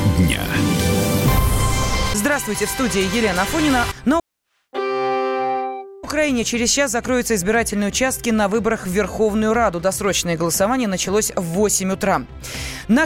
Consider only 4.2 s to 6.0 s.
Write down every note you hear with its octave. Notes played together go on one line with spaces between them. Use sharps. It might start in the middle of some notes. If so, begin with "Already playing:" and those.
C4 G4 G5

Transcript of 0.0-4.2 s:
дня. Здравствуйте, в студии Елена Афонина. На